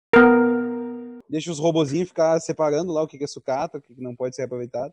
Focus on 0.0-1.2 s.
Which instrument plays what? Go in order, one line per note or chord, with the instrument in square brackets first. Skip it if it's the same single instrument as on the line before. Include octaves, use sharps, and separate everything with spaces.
[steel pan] B3 A#4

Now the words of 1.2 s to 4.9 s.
deixa os robozinhos ficar separando lá o que é sucata, o que não pode ser aproveitado.